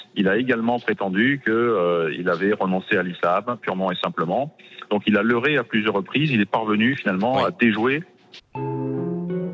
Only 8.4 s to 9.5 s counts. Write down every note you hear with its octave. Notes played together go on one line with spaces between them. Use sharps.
C3 E4 G#4 A5
F3
D#3 F#3 F#4